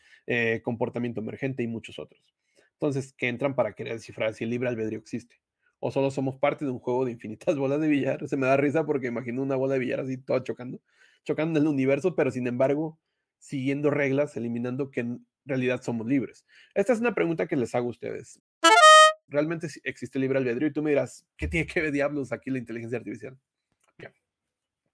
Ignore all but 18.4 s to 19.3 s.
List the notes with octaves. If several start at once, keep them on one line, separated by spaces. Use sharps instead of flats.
E4
A4
F5
D#5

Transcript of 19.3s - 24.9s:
¿Realmente existe libre albedrío? Y tú me dirás, ¿qué tiene que ver diablos aquí la inteligencia artificial?